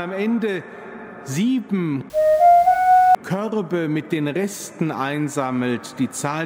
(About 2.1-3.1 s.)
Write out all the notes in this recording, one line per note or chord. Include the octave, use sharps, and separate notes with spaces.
D#5
F5
F#5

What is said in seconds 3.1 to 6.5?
Körbe mit den Resten einsammelt, die Zahl